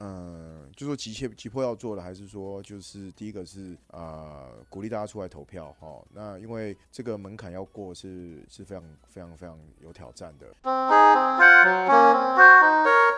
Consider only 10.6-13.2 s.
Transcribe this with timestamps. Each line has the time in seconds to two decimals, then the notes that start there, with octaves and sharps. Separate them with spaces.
10.65 C4
10.89 D#4 G#4
11.14 C4
11.38 F4 C5 F#5
11.63 F#3
11.87 A#3 C#4
12.12 C4
12.37 F#4 C5
12.61 D#4
12.85 A#4 C#5